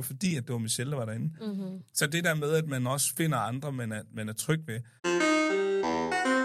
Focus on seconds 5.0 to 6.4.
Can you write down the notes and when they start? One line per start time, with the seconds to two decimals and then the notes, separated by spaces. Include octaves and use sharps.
5.05 F3
5.20 D#4
5.50 G3
5.83 E2
6.12 F#4
6.25 C4